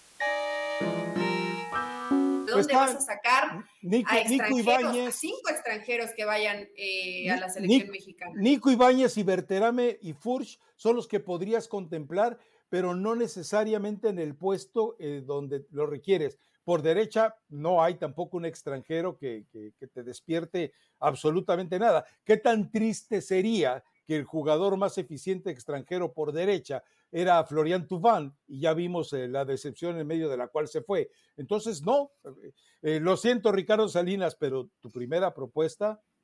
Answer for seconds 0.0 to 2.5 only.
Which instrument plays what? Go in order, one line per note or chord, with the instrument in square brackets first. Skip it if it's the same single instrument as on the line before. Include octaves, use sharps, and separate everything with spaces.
[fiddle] D#4 D5 [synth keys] G#5 A#6
[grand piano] E3 F3 G#3
[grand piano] F3 G3 [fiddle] A#4 E6
[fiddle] B3 [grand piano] D6 E6 G6
[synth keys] C#4 F#4